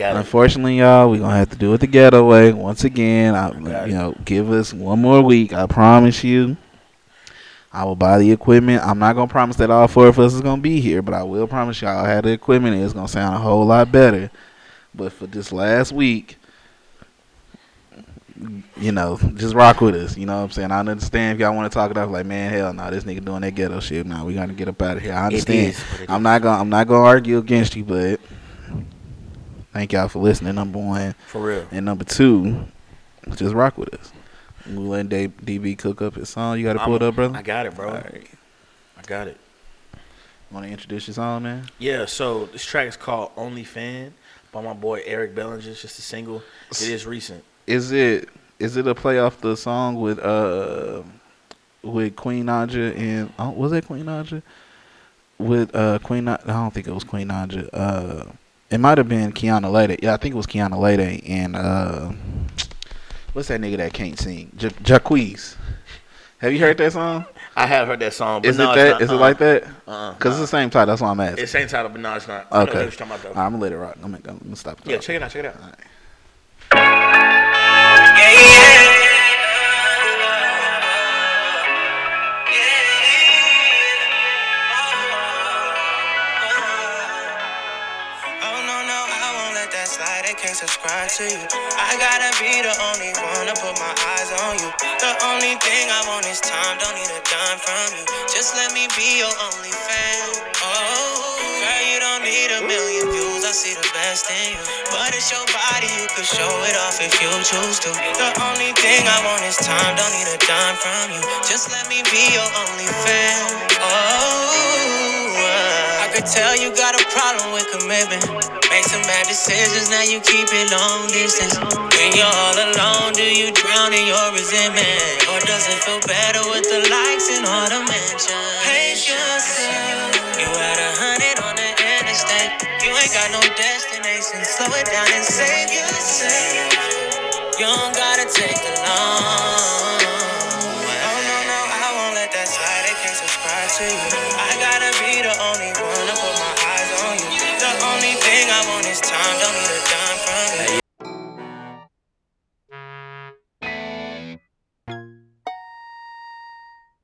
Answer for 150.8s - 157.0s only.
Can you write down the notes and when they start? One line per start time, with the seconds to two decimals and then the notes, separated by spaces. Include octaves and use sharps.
151.01 B1 E3 E4 F#4 A5 D#6
151.37 B2 D5 A#5
152.70 C#3
153.63 E2 A3 D5 F#5 B6 D#7
154.88 A#2 F4 G#6
155.47 F#5 A#5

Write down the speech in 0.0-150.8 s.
got it. Unfortunately, y'all, we gonna have to do it the ghetto way once again. I, it. you know, give us one more week. I promise you. I will buy the equipment. I'm not gonna promise that all four of us is gonna be here, but I will promise y'all I have the equipment. It's gonna sound a whole lot better. But for this last week, you know, just rock with us. You know what I'm saying? I understand if y'all want to talk it up, like man, hell no, this nigga doing that ghetto shit. Now we gotta get up out of here. I understand. I'm not gonna I'm not gonna argue against you, but thank y'all for listening. Number one For real. and number two, just rock with us. We'll let D- DB cook up his song. You got to pull it I'm- up, brother. I got it, bro. All right. I got it. Want to introduce your song, man? Yeah, so this track is called Only Fan by my boy Eric Bellinger. It's just a single. It is recent. Is it is it a play off the song with uh with Queen Naija and oh, was that Queen Naija? With uh Queen I don't think it was Queen Naija. Uh it might have been Kiana Lede. Yeah, I think it was Kiana Lede and uh what's that nigga that can't sing? J-. Have you heard that song? I have heard that song. But Is no, it it's that? not, Is it uh-uh. like that? Uh-uh. Cause it's the same title. That's why I'm asking. It's the same title, but no, it's not. I know Okay. what you're talking about though. I'm gonna let it rock. I'm gonna, I'm gonna stop. Yeah, check it out. Check it out. Oh can't subscribe to you. I gotta be the only one to put my eyes on you. The only thing I want is time. Don't need a dime from you. Just let me be your only fan. Oh, girl, you don't need a million views. I see the best in you. But it's your body, you can show it off if you choose to. The only thing I want is time. Don't need a dime from you. Just let me be your only fan. Oh. I could tell you got a problem with commitment. Make some bad decisions, now you keep it long distance. When you're all alone, do you drown in your resentment? Or does it feel better with the likes and all the mentions? Pace yourself. You had a hundred on the interstate. You ain't got no destination. Slow it down and save yourself. You don't gotta take the long way. Oh no, no, I won't let that slide. They can't subscribe to you. I gotta be the only Hey